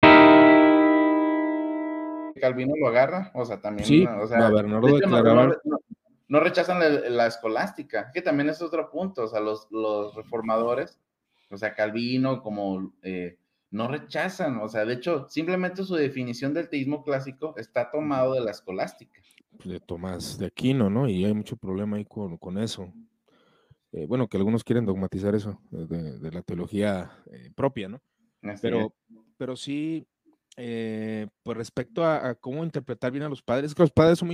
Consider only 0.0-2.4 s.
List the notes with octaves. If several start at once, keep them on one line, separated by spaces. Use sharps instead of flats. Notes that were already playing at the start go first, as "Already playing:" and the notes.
D#4 E4 G4 A#4 E5